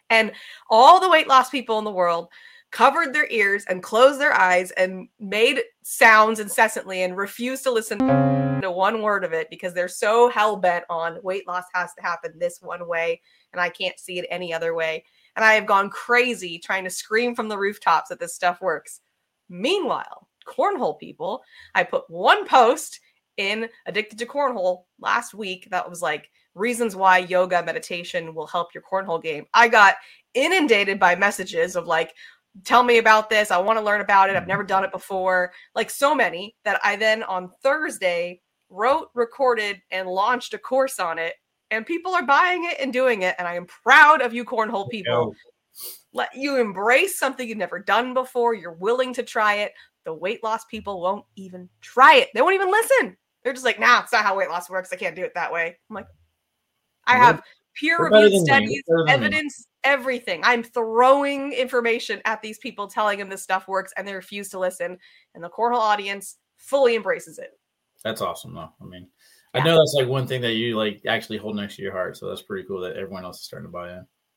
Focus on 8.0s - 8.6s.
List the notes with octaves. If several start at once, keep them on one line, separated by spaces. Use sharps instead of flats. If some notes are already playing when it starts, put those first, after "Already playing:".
Already playing: C4
C#3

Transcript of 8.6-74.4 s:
to one word of it because they're so hell bent on weight loss has to happen this one way and I can't see it any other way. And I have gone crazy trying to scream from the rooftops that this stuff works. Meanwhile, cornhole people, I put one post in Addicted to Cornhole last week that was like reasons why yoga meditation will help your cornhole game. I got inundated by messages of like, tell me about this. I want to learn about it. I've never done it before. Like so many that I then on Thursday wrote, recorded, and launched a course on it. And people are buying it and doing it. And I am proud of you, cornhole people. Let you embrace something you've never done before. You're willing to try it. The weight loss people won't even try it. They won't even listen. They're just like, nah, it's not how weight loss works. I can't do it that way. I'm like, I have peer reviewed studies, They're better than me. evidence, everything. I'm throwing information at these people, telling them this stuff works, and they refuse to listen. And the cornhole audience fully embraces it. That's awesome, though. I mean, I know that's like one thing that you like actually hold next to your heart. So that's pretty cool that everyone else is starting to buy in.